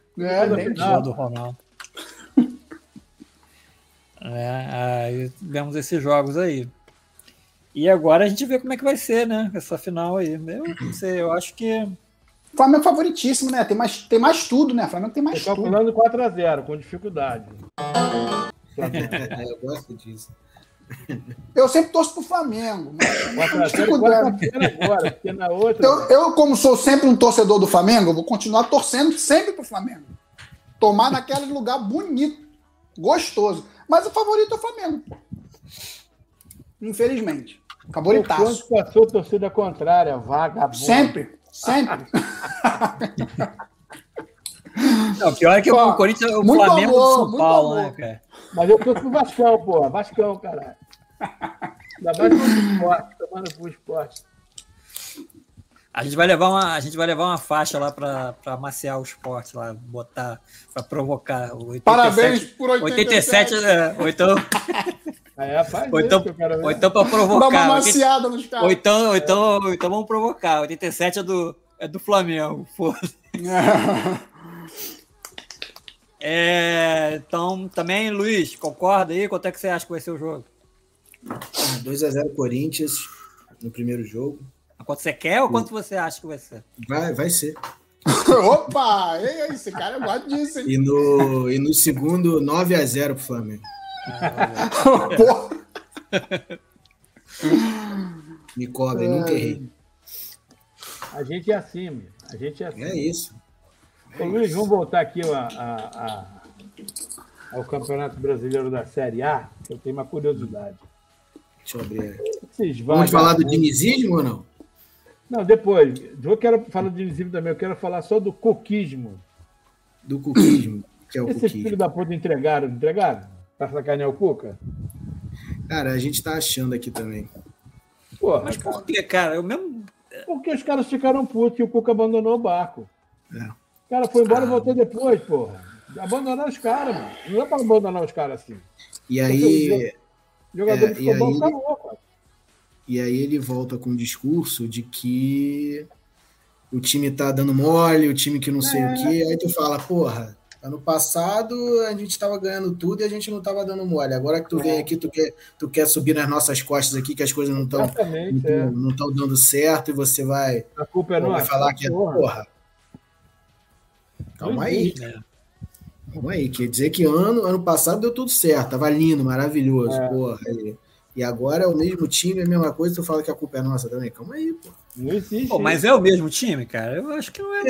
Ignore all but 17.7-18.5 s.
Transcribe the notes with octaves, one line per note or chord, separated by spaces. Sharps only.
D3
F3 B3 F4 G#4
A#2
G#3 D4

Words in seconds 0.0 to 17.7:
É. Não, do Ronaldo. É, aí vemos esses jogos aí. E agora a gente vê como é que vai ser, né? Essa final aí. Eu não sei, eu acho que. Flamengo favoritíssimo, né? Tem mais, tem mais tudo, né? Flamengo tem mais Estou tudo. calculando 4x0, com dificuldade.